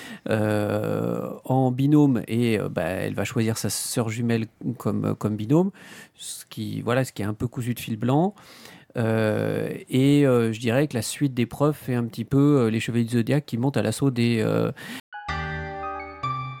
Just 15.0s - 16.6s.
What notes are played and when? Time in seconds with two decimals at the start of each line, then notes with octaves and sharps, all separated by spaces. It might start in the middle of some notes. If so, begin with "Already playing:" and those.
15.13 G#5 F#6
15.29 D#2 D4 G4 G5 A6
15.83 D#6
15.95 G#5 C#7
16.23 C3 D6